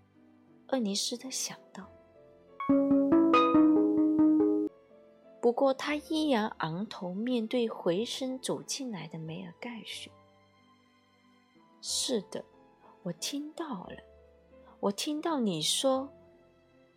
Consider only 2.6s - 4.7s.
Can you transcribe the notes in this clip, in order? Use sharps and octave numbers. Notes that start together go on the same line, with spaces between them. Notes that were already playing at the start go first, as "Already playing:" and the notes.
Already playing: C#6
C#4
C#4
E4
B4 D#6
D#4
G#4
D#4
D#4
G#4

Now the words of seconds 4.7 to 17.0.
不过，他依然昂头面对回声走进来的梅尔盖许。是的，我听到了，我听到你说